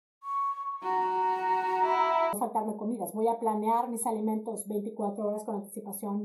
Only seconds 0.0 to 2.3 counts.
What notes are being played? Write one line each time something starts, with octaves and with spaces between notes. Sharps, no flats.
C#6
F#4 A#5
E4